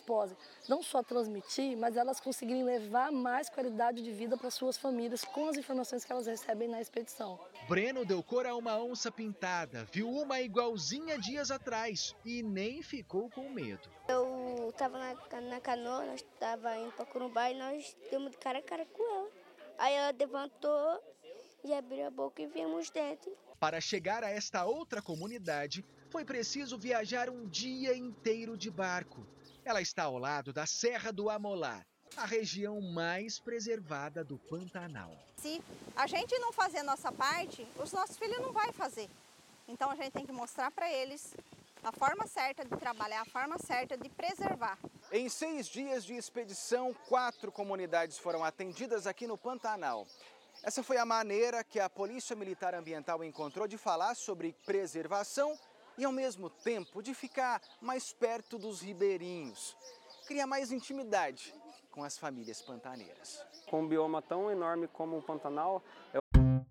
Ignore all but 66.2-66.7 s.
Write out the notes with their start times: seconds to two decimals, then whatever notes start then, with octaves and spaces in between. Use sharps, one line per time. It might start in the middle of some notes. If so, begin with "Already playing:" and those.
66.34 C3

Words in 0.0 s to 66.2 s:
possam não só transmitir, mas elas conseguirem levar mais qualidade de vida para suas famílias com as informações que elas recebem na expedição. Breno deu cor a uma onça pintada, viu uma igualzinha dias atrás e nem ficou com medo. Eu estava na, na canoa, nós estava indo para Corumbá e nós demos de cara a cara com ela. Aí ela levantou e abriu a boca e vimos dentro. Para chegar a esta outra comunidade, foi preciso viajar um dia inteiro de barco. Ela está ao lado da Serra do Amolá, a região mais preservada do Pantanal. Se a gente não fazer a nossa parte, os nossos filhos não vão fazer. Então a gente tem que mostrar para eles a forma certa de trabalhar, a forma certa de preservar. Em seis dias de expedição, quatro comunidades foram atendidas aqui no Pantanal. Essa foi a maneira que a Polícia Militar Ambiental encontrou de falar sobre preservação e, ao mesmo tempo, de ficar mais perto dos ribeirinhos. Cria mais intimidade com as famílias pantaneiras. Com um bioma tão enorme como o Pantanal, é